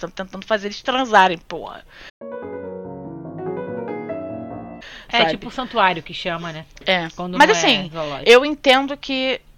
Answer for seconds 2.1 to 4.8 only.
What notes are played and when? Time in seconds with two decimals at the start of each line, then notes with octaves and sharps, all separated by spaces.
2.21 A#3 C#5
2.32 B4
2.42 F#2 G#4
2.53 B4
2.63 F#3 A#4
2.84 C#2
3.05 E3
3.25 G#1
3.38 F#4
3.46 F#3 G#4
3.57 B4
3.67 A#2 B4
3.77 A#4
3.88 D#3 G#4
4.09 F#2 E5
4.30 A#2
4.51 A#1